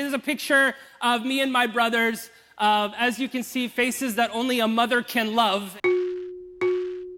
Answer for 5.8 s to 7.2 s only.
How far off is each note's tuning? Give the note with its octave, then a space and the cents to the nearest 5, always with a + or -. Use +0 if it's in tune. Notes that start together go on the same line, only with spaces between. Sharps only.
F#4 -35
F#4 -30